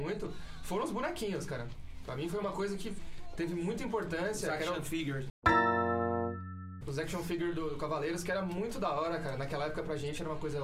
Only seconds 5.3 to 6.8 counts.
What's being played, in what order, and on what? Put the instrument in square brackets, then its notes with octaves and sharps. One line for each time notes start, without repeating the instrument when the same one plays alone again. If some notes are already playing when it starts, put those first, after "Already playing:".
[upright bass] F#2 [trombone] A#2 [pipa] E4 A#5 [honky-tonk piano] E6 A6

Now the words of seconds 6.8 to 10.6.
os action figure do, do Cavaleiros, que era muito da hora, cara. Naquela época pra gente era uma coisa